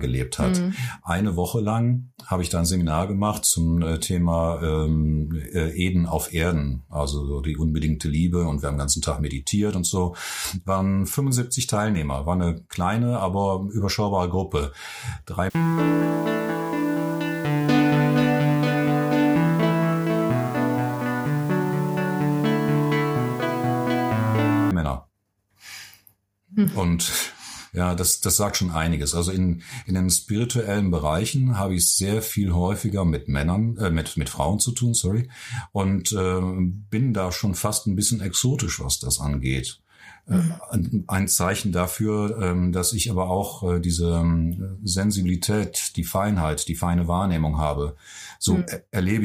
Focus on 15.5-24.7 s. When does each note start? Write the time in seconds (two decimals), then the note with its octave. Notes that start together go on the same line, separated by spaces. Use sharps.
15.55 E3
15.78 A3 D4
16.02 E3
16.26 A3 D4
16.49 E3
16.73 D4
16.96 E3
17.21 D4
17.45 D3
17.69 B3 D4
17.92 D3
18.16 B3 D4
18.40 D3
18.63 B3 D4
18.87 D3
19.11 B3 D4
19.36 E3
19.59 A3 E4
19.82 E3
20.07 A3 E4
20.30 B2
20.55 B3 D4
20.78 B2
21.01 B3 D4
21.26 D3
21.49 F#3 D4
21.73 D3
21.97 F#3 D4
22.20 D3
22.44 A3 E4
22.68 D3
22.92 A3 E4
23.16 B2
23.40 B3 E4
23.64 B2
23.87 B3 E4
24.11 A2
24.35 A3 D4